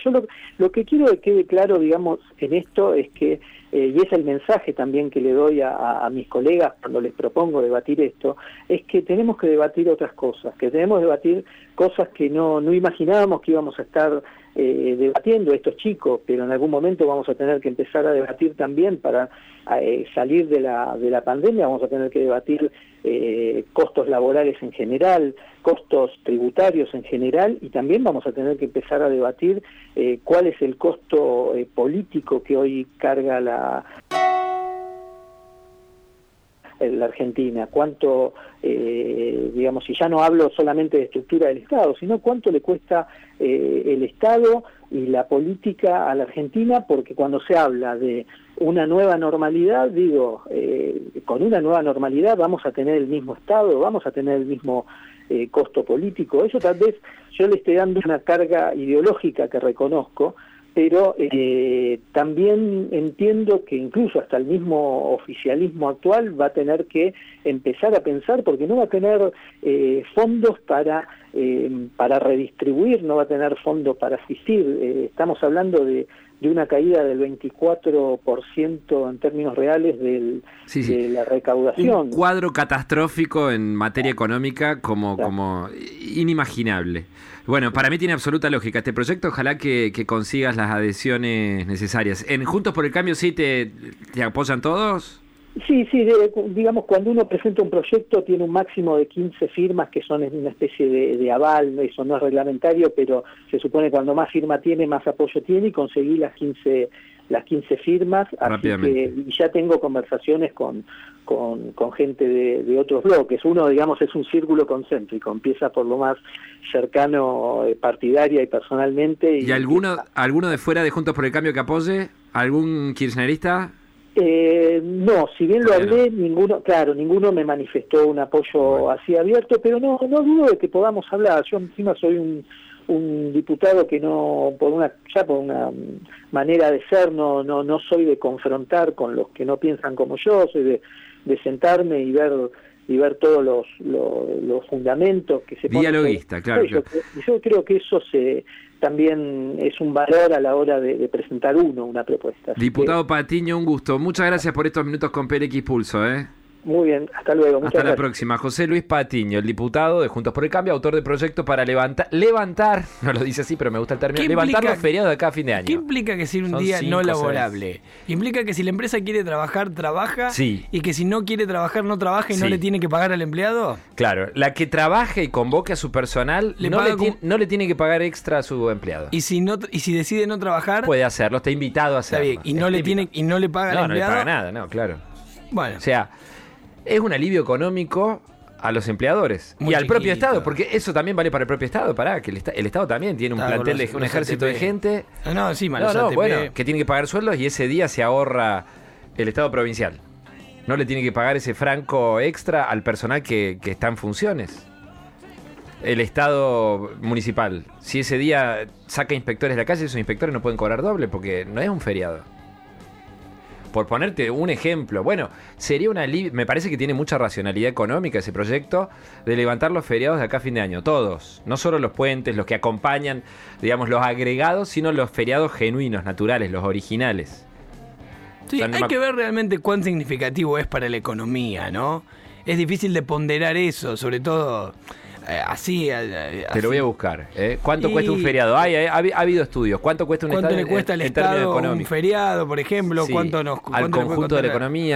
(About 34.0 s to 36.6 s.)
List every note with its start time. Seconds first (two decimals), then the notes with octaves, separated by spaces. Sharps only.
34.11 F#4 D#5 E5 F#5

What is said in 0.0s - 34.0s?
Yo lo, lo que quiero que quede claro, digamos, en esto es que, eh, y es el mensaje también que le doy a, a- a mis colegas cuando les propongo debatir esto, es que tenemos que debatir otras cosas, que tenemos que debatir cosas que no, no imaginábamos que íbamos a estar eh, debatiendo estos chicos, pero en algún momento vamos a tener que empezar a debatir también para eh, salir de la, de la pandemia, vamos a tener que debatir eh, costos laborales en general, costos tributarios en general y también vamos a tener que empezar a debatir eh, cuál es el costo eh, político que hoy carga la,